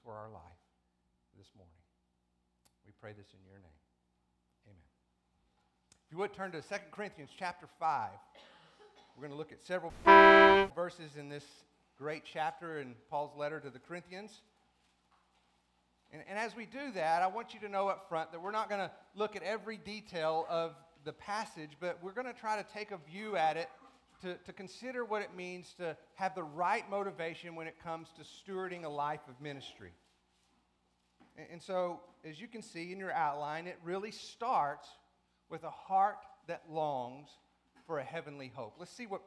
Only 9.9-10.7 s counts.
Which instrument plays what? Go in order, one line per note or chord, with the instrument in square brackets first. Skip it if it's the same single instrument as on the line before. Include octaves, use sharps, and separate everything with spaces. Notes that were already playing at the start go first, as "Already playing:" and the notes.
[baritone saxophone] G3 [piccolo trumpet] E4 [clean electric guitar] B5